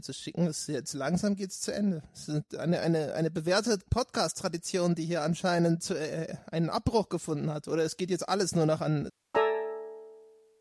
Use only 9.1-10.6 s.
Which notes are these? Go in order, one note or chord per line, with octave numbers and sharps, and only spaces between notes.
A4 D5 E5 G#5 A#5 E6